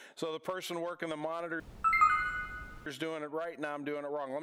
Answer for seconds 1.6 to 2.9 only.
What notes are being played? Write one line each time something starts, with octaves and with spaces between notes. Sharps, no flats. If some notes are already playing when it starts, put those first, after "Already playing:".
E6
C7
D#6
F#6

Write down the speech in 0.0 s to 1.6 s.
So the person working the monitor